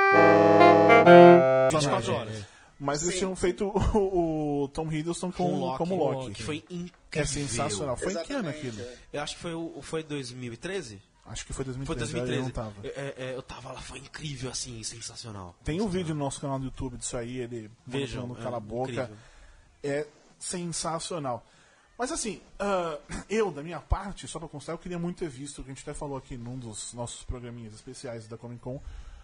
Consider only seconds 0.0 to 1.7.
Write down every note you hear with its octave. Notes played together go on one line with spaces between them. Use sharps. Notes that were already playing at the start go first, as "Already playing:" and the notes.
Already playing: G4
G#2 E3
F4
A#3
C3 F3